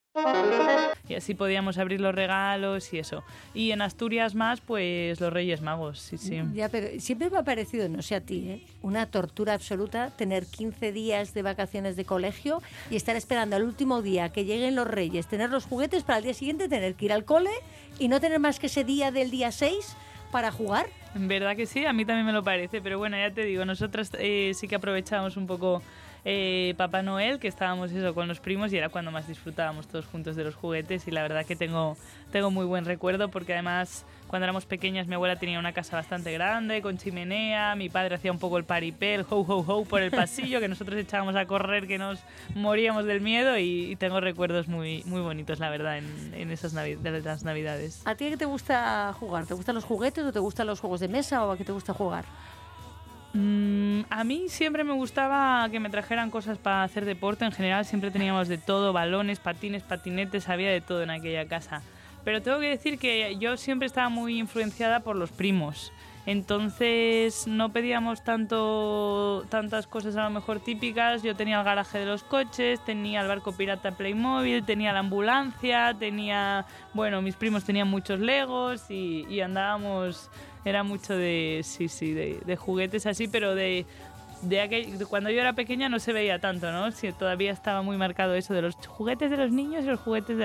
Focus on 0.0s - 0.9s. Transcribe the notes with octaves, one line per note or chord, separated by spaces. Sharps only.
D#4
C4
F#3
G#3
A#3
D#4
C#4
D#4